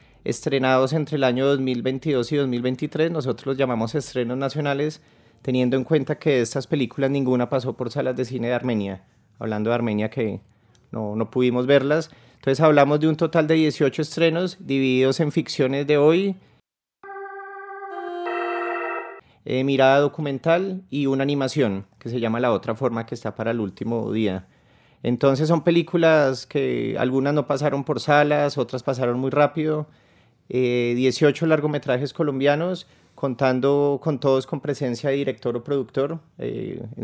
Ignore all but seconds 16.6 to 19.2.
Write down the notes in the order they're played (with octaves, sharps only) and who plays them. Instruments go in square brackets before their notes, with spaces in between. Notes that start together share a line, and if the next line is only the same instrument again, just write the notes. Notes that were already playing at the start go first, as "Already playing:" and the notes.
[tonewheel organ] G4
[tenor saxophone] F4
[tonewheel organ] G4 A#4 E5